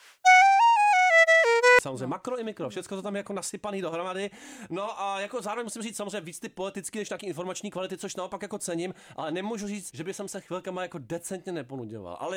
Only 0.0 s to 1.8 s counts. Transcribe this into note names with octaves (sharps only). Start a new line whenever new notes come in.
F#5
G5
A#5
G#5
F#5
E5
E5
A#4
B4